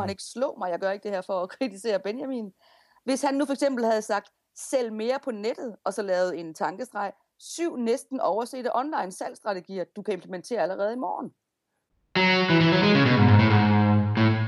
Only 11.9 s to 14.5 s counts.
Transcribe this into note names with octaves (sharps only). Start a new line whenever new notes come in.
F#3
E3
E3
F#3
G#3
C#3
B2
G#2
G#2
A2
G#2
A2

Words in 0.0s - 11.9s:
han ikke slå mig, jeg gør ikke det her for at kritisere Benjamin. Hvis han nu for eksempel havde sagt, sælg mere på nettet, og så lavet en tankestreg, syv næsten oversete online salgsstrategier, du kan implementere allerede i morgen.